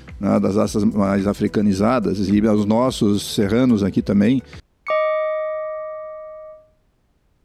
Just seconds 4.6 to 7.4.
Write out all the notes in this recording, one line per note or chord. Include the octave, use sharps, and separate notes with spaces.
D#5 D6 C#7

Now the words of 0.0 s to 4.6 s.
né, das raças mais africanizadas e os nossos serranos aqui também,